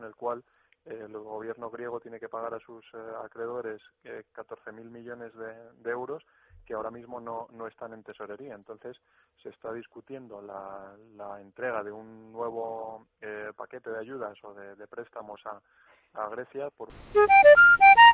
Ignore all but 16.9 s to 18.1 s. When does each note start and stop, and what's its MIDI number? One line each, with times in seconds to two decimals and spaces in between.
17.15 17.25 68
17.29 17.41 79
17.44 17.53 74
17.56 17.74 89
17.80 17.93 79
17.97 18.09 82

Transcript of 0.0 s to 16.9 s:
el cual el gobierno griego tiene que pagar a sus eh, acreedores eh, 14.000 millones de, euros que ahora mismo no, no están en tesorería. Entonces, se está discutiendo la, la entrega de un nuevo eh, paquete de ayudas o de, préstamos a, a, Grecia por